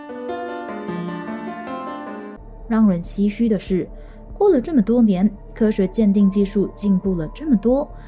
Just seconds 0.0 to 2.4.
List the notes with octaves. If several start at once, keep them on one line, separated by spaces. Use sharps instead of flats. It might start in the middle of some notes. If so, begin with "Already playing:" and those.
Already playing: D4
B3
F4
D4
G#3
F3
D4
A3
F4
C4
D4
G#3